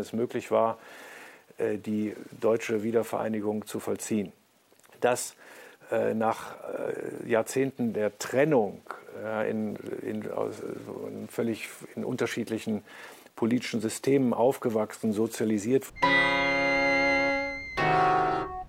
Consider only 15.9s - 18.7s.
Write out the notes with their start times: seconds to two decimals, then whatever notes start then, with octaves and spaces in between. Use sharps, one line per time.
16.02 C#3 F3 C#4 B5 C7
17.77 A2 C3 D#3 F#4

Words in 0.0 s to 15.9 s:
es möglich war, die deutsche Wiedervereinigung zu vollziehen. Das nach äh, Jahrzehnten der Trennung in, in, aus, in völlig in unterschiedlichen politischen Systemen aufgewachsen, sozialisiert